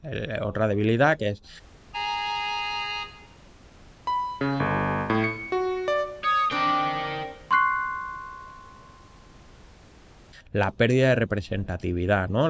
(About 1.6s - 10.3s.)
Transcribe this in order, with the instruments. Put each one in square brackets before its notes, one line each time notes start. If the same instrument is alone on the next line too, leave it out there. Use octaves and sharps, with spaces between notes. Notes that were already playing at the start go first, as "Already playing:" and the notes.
[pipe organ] G#4 G#5 A#5
[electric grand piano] B5
C#3
G1
A2
C#7
F#4
D5
[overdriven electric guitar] C#5 [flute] D#6
[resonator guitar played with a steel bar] C4 D4 [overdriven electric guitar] A#4 G5 [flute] D6
[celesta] C6 C#6 F#6 C7